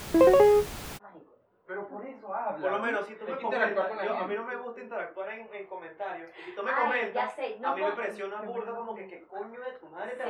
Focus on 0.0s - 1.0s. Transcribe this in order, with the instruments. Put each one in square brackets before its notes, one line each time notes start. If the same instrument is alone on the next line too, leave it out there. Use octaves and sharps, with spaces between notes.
[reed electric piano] E4
C5
F#4
C#5
G#4